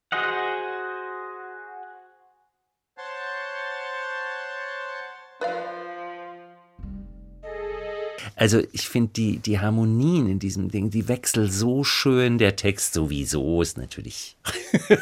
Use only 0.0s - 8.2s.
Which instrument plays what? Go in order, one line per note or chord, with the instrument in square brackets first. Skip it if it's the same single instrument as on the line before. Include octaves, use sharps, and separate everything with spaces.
[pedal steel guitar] F#4 G#4 C5 D#5 F#5
[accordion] C5 C#5 F#5 A5 C6
[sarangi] F3 [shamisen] B4 D5 F5
[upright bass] F1 G3
[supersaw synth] G#4 A4 [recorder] D#5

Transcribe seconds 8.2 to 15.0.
Also ich finde die, die Harmonien in diesem Ding, die Wechsel so schön. Der Text sowieso ist natürlich.